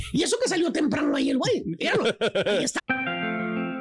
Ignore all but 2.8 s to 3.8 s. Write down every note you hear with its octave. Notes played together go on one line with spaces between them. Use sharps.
C4 G5
F3 F5
A3
F3
C4